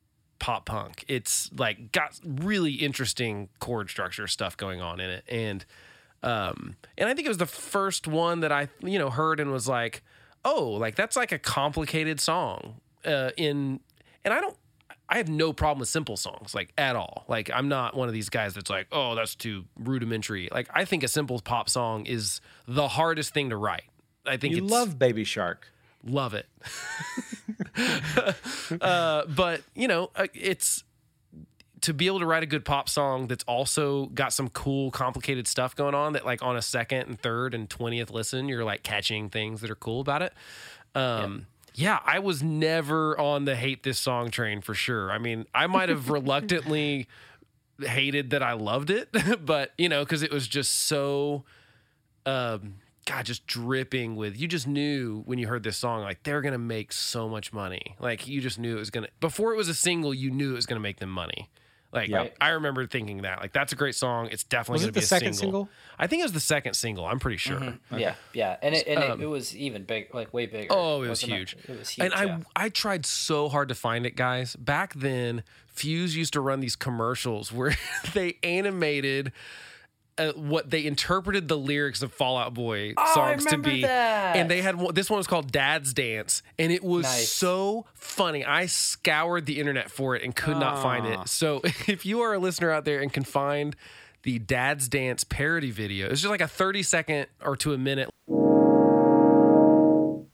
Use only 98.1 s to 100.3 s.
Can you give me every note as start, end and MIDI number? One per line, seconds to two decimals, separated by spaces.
98.29 100.19 32
98.29 100.19 37
98.29 100.19 58
98.29 100.19 61
98.29 100.19 63